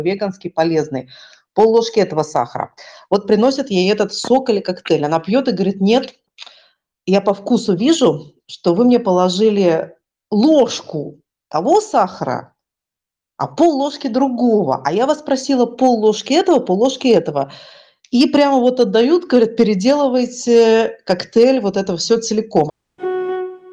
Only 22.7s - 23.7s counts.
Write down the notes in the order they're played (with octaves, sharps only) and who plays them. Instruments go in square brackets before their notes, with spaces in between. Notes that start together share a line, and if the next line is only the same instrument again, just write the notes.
[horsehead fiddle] F#4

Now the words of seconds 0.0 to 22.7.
веганский, полезный. пол ложки этого сахара. Вот приносят ей этот сок или коктейль. Она пьет и говорит, нет, я по вкусу вижу, что вы мне положили ложку того сахара, а пол ложки другого. А я вас просила пол ложки этого, пол ложки этого. И прямо вот отдают, говорят, переделывайте коктейль, вот это все целиком.